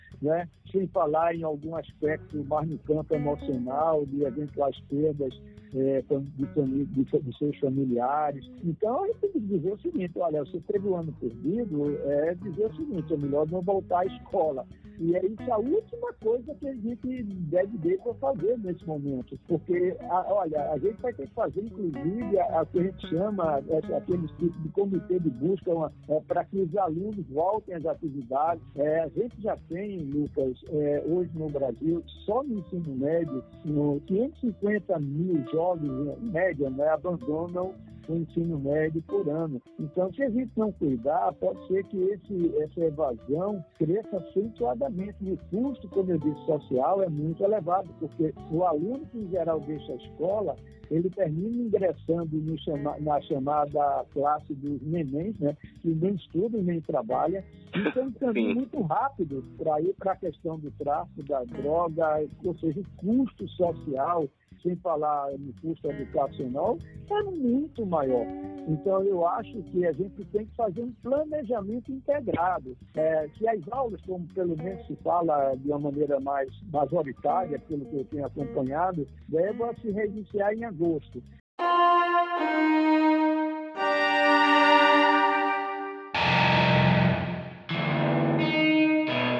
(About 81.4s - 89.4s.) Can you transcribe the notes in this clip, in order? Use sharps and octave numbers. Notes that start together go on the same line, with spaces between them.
F4
D#4
D4 G4 A#5
C2 F2
D2 E3
D#4
B2 E4